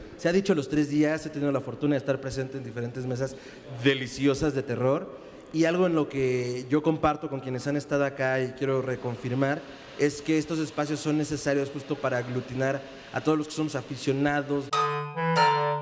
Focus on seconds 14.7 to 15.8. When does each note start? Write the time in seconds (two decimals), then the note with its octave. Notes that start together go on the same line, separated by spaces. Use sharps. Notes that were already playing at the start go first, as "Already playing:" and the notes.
14.73 D3 D#6
15.16 E3
15.36 D3 D5 A#5 F6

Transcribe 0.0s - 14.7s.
Se ha dicho los tres días, he tenido la fortuna de estar presente en diferentes mesas deliciosas de terror. Y algo en lo que yo comparto con quienes han estado acá y quiero reconfirmar es que estos espacios son necesarios justo para aglutinar a todos los que somos aficionados,